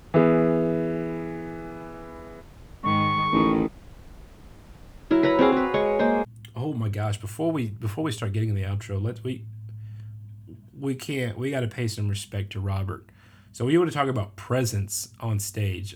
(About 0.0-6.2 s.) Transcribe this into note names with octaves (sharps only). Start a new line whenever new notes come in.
E3 B3 G#4
G#2 D#3 G#3 C#6
A1 D#3
F#3 E4 A#4
B4 C#5 A#5 B5
C4 F#4 G#4 F5
G#4 B4
G#3 C#5 C#6
G#3 A#3 C5